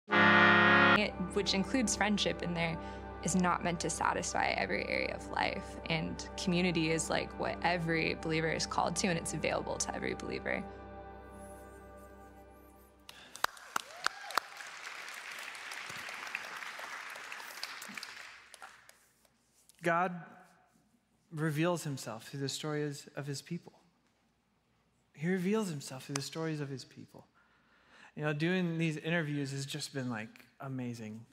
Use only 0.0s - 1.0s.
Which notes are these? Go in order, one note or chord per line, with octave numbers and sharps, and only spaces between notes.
G#2 F3 G#3 D4
C#4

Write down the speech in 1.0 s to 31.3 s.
which includes friendship in there is not meant to satisfy every area of life. And community is like what every believer is called to, and it's available to every believer. God reveals himself through the stories of his people. He reveals himself through the stories of his people. You know, doing these interviews has just been like amazing.